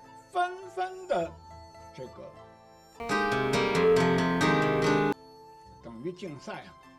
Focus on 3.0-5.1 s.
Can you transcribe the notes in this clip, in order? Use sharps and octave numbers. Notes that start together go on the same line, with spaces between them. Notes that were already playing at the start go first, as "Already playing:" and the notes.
Already playing: A#3
G#3 D#4 G4
C3
G3 A#3
F2
C3 F3
C3
D#3 G#3 D#4 G4
C3
D#3 G#3 D4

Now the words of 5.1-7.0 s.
等于竞赛啊，